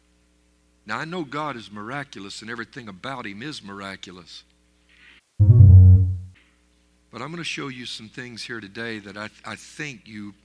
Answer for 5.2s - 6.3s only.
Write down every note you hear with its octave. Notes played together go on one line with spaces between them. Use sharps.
G#2
B2
G2
F#2